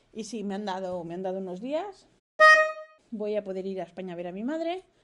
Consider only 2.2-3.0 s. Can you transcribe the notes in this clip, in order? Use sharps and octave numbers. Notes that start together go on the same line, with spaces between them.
D#5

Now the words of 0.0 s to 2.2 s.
Y sí, me han dado, me han dado unos días.